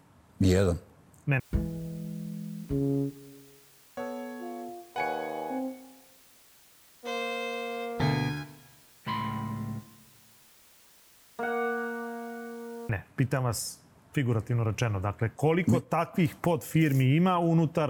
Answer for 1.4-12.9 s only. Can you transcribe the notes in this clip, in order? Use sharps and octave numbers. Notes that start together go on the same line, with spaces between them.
E3 G#3
C#3 F4
B3 A4 C#5
F4
D#2 B4 C#5 F#5 G#5 C#7
C4
A#3 C5
D2 B2 G#5
C#2 A2 B5 C6
A#3 F#5